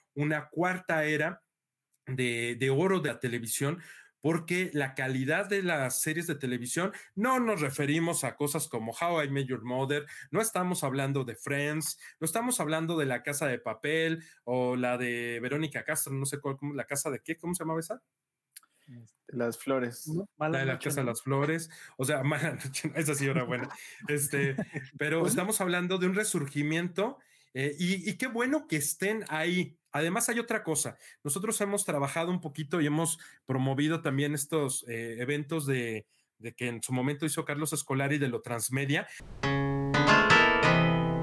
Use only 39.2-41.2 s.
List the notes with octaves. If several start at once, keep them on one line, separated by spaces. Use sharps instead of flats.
C#3
D3 B3
G#3 A3 F4 G#4 C5
A#3 B3 E4 A4 A#4 A5
C3 E3 B3 D#5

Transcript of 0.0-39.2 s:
una cuarta era de, de oro de la televisión porque la calidad de las series de televisión no nos referimos a cosas como How I Met Your Mother, no estamos hablando de Friends, no estamos hablando de La Casa de Papel o la de Verónica Castro, no sé cuál, la casa de qué, ¿cómo se llamaba esa? Las flores. la de la casa de las flores. O sea, esa sí era buena. Este, pero estamos hablando de un resurgimiento eh, y, y, qué bueno que estén ahí. Además, hay otra cosa. Nosotros hemos trabajado un poquito y hemos promovido también estos eh, eventos de, de que en su momento hizo Carlos Escolari de lo transmedia.